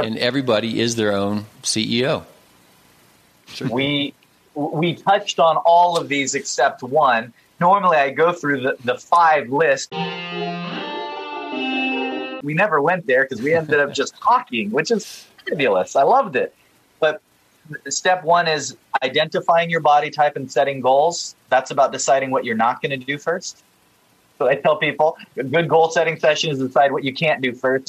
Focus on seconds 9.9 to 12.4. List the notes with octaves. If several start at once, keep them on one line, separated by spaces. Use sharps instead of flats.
F3 G4 A#4
F4 G#4
D4 D#4 G4
A#4
F4 G#4
G4 A#4
F4 G#4
C4 D#4 G4
D4 F4
G4 A#4
D#4 G4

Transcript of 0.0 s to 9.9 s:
and everybody is their own CEO. Sure. We we touched on all of these except one normally I go through the, the five list.